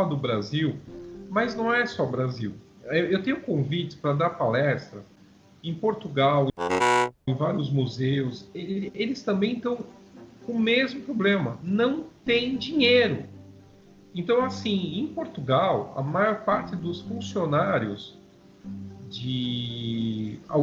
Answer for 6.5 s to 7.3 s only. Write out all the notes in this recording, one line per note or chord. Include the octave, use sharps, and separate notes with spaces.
F2
F#2
B2